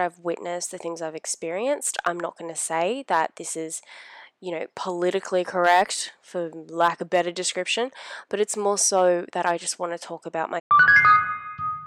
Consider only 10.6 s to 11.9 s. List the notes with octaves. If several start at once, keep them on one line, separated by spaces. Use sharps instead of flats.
D6
F#6
G#6
C7
D#6